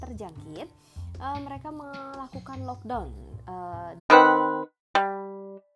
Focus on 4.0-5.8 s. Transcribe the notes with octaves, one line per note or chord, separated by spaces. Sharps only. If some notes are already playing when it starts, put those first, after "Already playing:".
D#3 C4 B4 F#5
G3